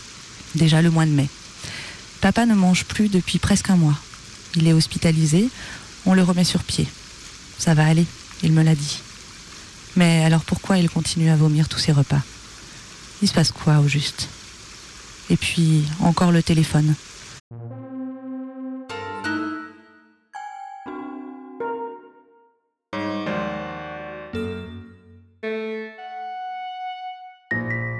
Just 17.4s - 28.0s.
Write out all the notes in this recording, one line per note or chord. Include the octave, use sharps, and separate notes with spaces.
A#2
C4
G2 F4 A4 A#4
A3 D#4 E4 F#6
G5 G#5 G#6
C4 D4 F#4
A#4
G#2 G3 C#5
D#2 F3 G#3 F#4 C5 D5
F#2 A#3 A4 F6
A3
F#5
A#1 A#6
B6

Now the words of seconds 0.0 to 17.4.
Déjà le mois de mai. Papa ne mange plus depuis presque un mois. Il est hospitalisé, on le remet sur pied. Ça va aller, il me l'a dit. Mais alors pourquoi il continue à vomir tous ses repas? Il se passe quoi au juste? Et puis, encore le téléphone.